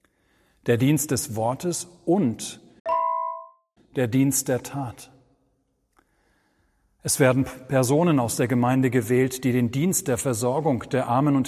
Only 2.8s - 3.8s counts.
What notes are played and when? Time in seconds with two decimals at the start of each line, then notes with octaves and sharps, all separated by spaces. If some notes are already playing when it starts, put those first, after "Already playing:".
2.86 E5
2.89 B5
2.92 C6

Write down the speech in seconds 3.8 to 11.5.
der Dienst der Tat. Es werden Personen aus der Gemeinde gewählt, die den Dienst der Versorgung der Armen und